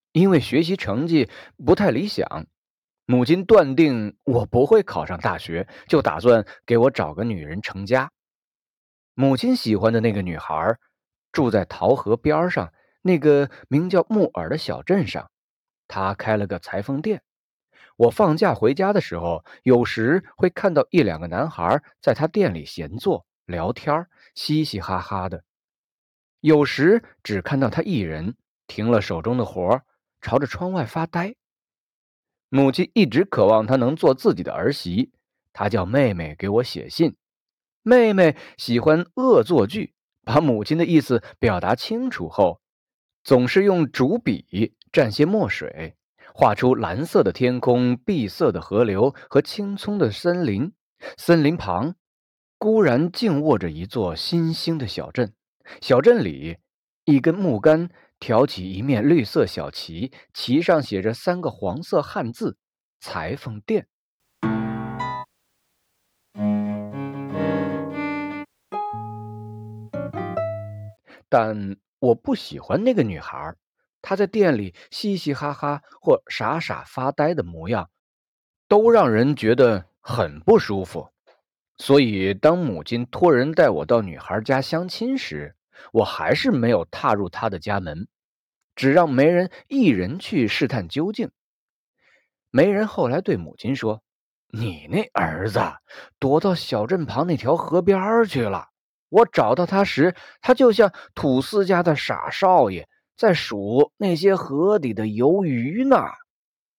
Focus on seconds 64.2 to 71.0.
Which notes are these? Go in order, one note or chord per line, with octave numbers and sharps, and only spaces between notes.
C2 A2
D#5 A5 B5
G#2 G#3
C#3
G2 D#3 C#4
D4
G#4 G#5
A2
D1 A#2 F3 C#4 D4
G#2 F3 F#3 D#4 F4 G4
G#2 E5